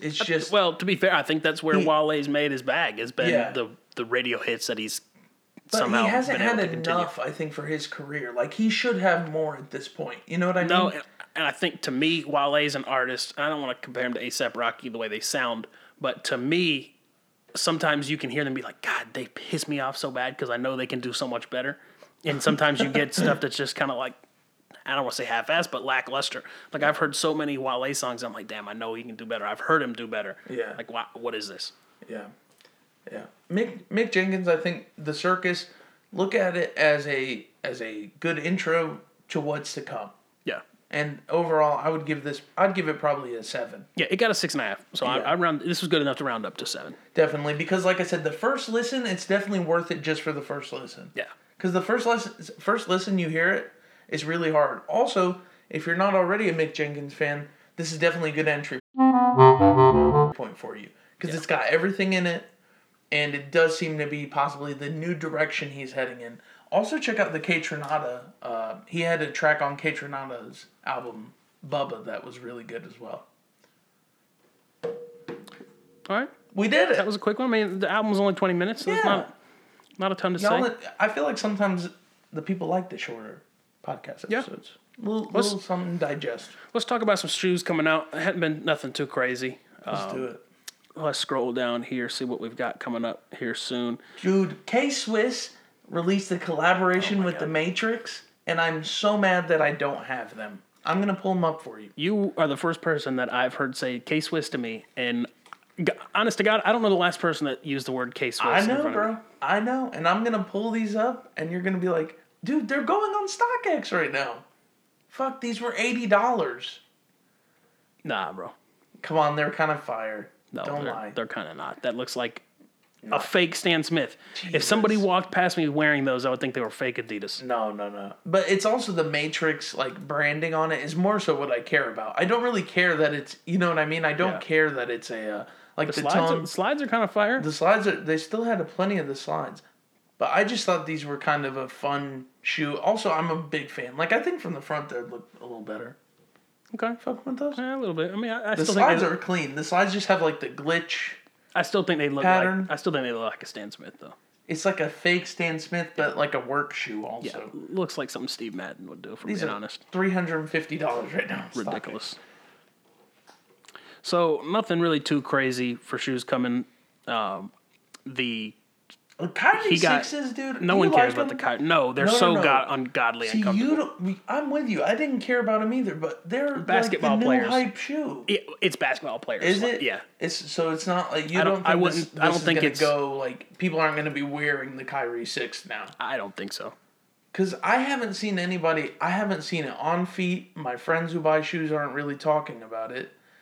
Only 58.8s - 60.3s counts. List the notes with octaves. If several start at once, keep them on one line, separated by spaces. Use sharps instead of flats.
C4
B3
C3
G2
C3
D2
D3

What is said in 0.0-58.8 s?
It's just Well, to be fair, I think that's where He- Wale's made his bag. Has been Yeah. the the radio hits that he's but somehow he hasn't been had continue. enough. I think for his career, like he should have more at this point. You know what I mean? No, and, and I think to me, Wale's an artist. I don't want to compare him to ASAP Rocky the way they sound, but to me, sometimes you can hear them be like, "God, they piss me off so bad" because I know they can do so much better. And sometimes you get stuff that's just kind of like, I don't want to say half-assed, but lackluster. Like I've heard so many Wale songs, I'm like, damn, I know he can do better. I've heard him do better. Yeah. Like, wha- what is this? Yeah, yeah. Mick Mick Jenkins, I think the circus. Look at it as a as a good intro to what's to come. Yeah. And overall, I would give this. I'd give it probably a seven, Yeah, it got a six and a half. So I, I round. This was good enough to round up to seven. definitely, because like I said, the first listen, it's definitely worth it just for the first listen. Yeah. Because the first listen, first listen you hear it's really hard. Also, if you're not already a Mick Jenkins fan, this is definitely a good entry